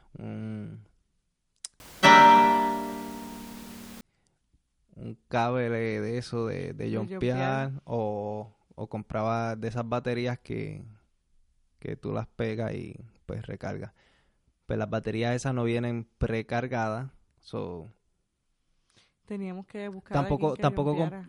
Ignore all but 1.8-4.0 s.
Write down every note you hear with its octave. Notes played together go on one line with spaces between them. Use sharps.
G3 A#3 D4 E5 G5